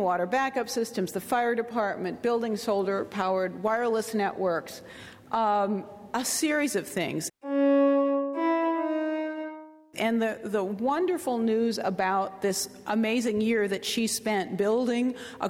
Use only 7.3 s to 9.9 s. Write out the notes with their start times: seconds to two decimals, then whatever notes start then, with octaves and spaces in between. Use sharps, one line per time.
7.46 C#4
8.34 E4
8.78 D#4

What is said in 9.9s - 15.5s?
And the, the wonderful news about this amazing year that she spent building a